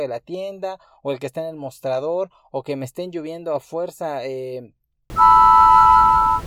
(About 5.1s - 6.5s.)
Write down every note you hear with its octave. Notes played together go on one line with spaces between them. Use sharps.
A5 B5 E6 F6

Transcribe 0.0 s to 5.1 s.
de la tienda, o el que está en el mostrador, o que me estén lloviendo a fuerza eh,